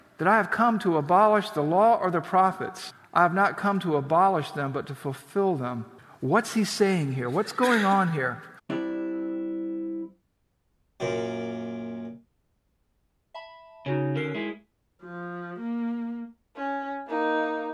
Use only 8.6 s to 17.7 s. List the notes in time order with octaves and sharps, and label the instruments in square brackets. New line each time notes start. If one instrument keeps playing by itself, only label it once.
[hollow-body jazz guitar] G3 C4 D4 E4
[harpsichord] F#2 A#2
[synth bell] E5 A5 B5
[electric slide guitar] C#3 [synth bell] D#4 F#4 C#5
[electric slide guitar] D3 C#4 [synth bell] A#4 C7
[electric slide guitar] G#3 E4
[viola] F3
A#3
[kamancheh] C#4
A#3 D#4